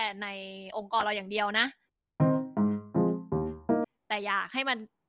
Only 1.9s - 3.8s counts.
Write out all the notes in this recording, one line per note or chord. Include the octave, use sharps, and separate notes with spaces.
D#3 C4 D#4
G#2
F3 G#3 C4
D#2
A#3 D#4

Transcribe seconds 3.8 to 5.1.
แต่อยากให้มัน